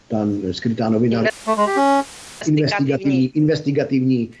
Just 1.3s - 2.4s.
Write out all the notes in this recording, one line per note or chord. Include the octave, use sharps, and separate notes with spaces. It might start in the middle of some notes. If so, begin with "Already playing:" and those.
A3
G#3
G4
C#4